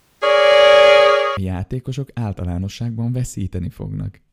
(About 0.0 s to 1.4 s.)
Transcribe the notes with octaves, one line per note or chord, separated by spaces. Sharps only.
G#4 A#4 C#5 D5